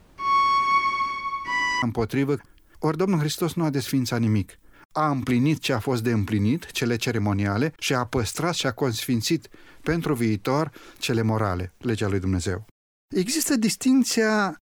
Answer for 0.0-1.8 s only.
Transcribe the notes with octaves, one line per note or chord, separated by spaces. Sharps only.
C#6
B5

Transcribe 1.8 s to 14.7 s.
împotrivă. Ori Domnul Hristos nu a desfințat nimic a împlinit ce a fost de împlinit, cele ceremoniale, și a păstrat și a consfințit pentru viitor cele morale, legea lui Dumnezeu. Există distinția